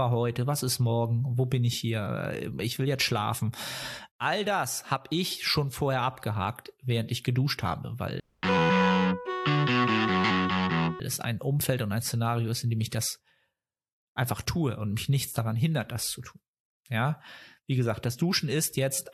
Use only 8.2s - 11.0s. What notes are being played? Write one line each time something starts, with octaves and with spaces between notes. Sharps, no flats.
F#2 B4
E2
F#2
F#4
D3
B2
A2
F#2
A2
F#2
F#2
E2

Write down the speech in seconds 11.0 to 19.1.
es ein Umfeld und ein Szenario ist, in dem ich das einfach tue und mich nichts daran hindert, das zu tun. Ja, wie gesagt, das Duschen ist jetzt